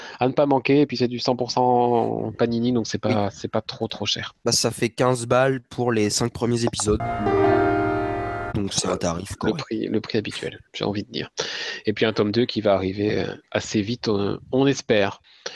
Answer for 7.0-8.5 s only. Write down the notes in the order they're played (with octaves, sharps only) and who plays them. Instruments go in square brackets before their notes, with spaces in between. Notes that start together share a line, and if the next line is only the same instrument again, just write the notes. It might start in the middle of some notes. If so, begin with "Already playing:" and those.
Already playing: [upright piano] A#1 F5
G#2
G4
D#4
A#1 F4